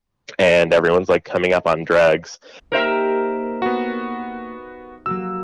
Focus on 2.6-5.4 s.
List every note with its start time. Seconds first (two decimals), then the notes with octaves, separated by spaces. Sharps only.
2.72 A#3 D#4 G4 A#4 C5 E5
3.62 B3 F#4
5.06 F#3 A#3 F#4 E6